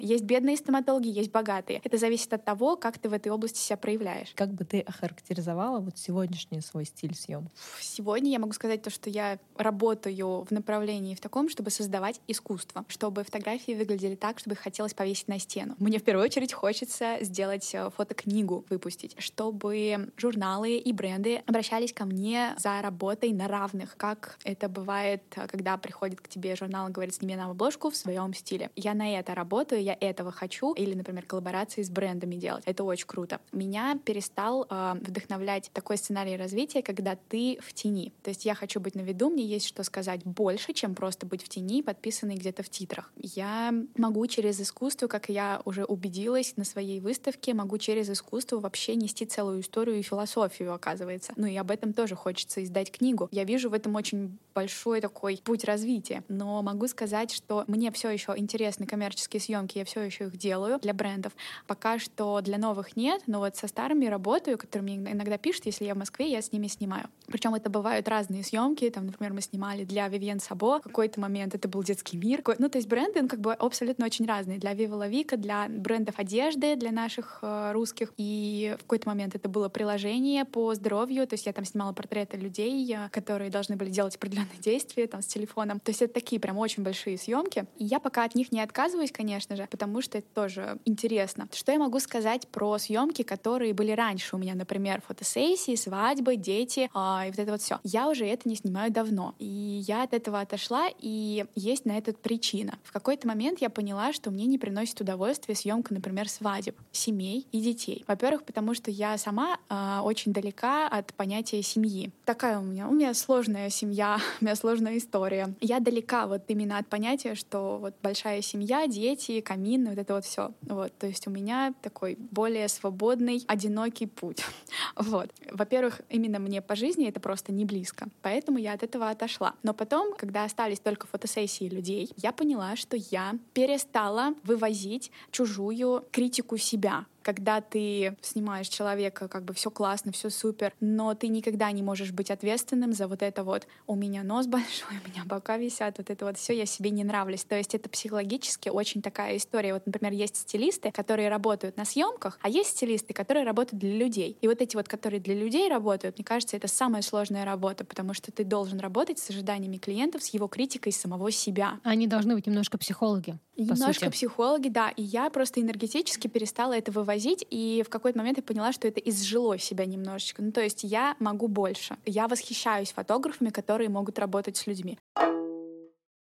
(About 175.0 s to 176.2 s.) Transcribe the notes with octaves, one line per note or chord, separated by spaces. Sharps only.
E3 G#4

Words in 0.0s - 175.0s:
Есть бедные стоматологи, есть богатые. Это зависит от того, как ты в этой области себя проявляешь. Как бы ты охарактеризовала вот сегодняшний свой стиль съемки? Сегодня я могу сказать то, что я работаю в направлении в таком, чтобы создавать искусство чтобы фотографии выглядели так, чтобы их хотелось повесить на стену. Мне в первую очередь хочется сделать э, фотокнигу, выпустить, чтобы журналы и бренды обращались ко мне за работой на равных, как это бывает, э, когда приходит к тебе журнал и говорит, сними нам обложку в своем стиле. Я на это работаю, я этого хочу. Или, например, коллаборации с брендами делать. Это очень круто. Меня перестал э, вдохновлять такой сценарий развития, когда ты в тени. То есть я хочу быть на виду, мне есть что сказать больше, чем просто быть в тени, подписанный где-то в титрах. Я могу через искусство, как я уже убедилась на своей выставке, могу через искусство вообще нести целую историю и философию, оказывается. Ну и об этом тоже хочется издать книгу. Я вижу в этом очень большой такой путь развития. Но могу сказать, что мне все еще интересны коммерческие съемки, я все еще их делаю для брендов. Пока что для новых нет, но вот со старыми работаю, которые мне иногда пишут, если я в Москве, я с ними снимаю. Причем это бывают разные съемки. Там, например, мы снимали для Вивьен Сабо. В какой-то момент это был детский мир. Ну, то есть бренды, он как бы абсолютно очень разные. Для La Vika, для брендов одежды, для наших э, русских. И в какой-то момент это было приложение по здоровью. То есть я там снимала портреты людей, э, которые должны были делать определенные действия там с телефоном. То есть это такие прям очень большие съемки. И я пока от них не отказываюсь, конечно же, потому что это тоже интересно. Что я могу сказать про съемки, которые были раньше у меня, например, фотосессии, свадьбы, дети, э, и вот это вот все. Я уже это не снимаю давно. И я от этого отошла, и есть на этот причина. В какой-то момент я поняла, что мне не приносит удовольствия съемка, например, свадеб, семей и детей. Во-первых, потому что я сама э, очень далека от понятия семьи. Такая у меня, у меня сложная семья, у меня сложная история. Я далека вот именно от понятия, что вот большая семья, дети, камин, вот это вот все. Вот, то есть у меня такой более свободный, одинокий путь. Вот. Во-первых, именно мне по жизни это просто не близко, поэтому я от этого отошла. Но потом, когда остались только фотосессии людей, я поняла, что я перестала вывозить чужую критику себя когда ты снимаешь человека, как бы все классно, все супер, но ты никогда не можешь быть ответственным за вот это вот у меня нос большой, у меня бока висят, вот это вот все я себе не нравлюсь. То есть это психологически очень такая история. Вот, например, есть стилисты, которые работают на съемках, а есть стилисты, которые работают для людей. И вот эти вот, которые для людей работают, мне кажется, это самая сложная работа, потому что ты должен работать с ожиданиями клиентов, с его критикой самого себя. Они должны быть немножко психологи. Немножко психологи, да. И я просто энергетически перестала это выводить возить, и в какой-то момент я поняла, что это изжило себя немножечко. Ну, то есть я могу больше. Я восхищаюсь фотографами, которые могут работать с людьми.